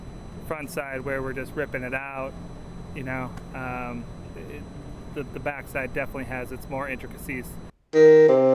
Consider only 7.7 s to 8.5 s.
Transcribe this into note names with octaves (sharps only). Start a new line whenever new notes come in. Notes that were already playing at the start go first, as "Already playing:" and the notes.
D#3
C3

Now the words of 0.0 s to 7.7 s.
front side where we're just ripping it out. You know, um, it, the, the backside definitely has its more intricacies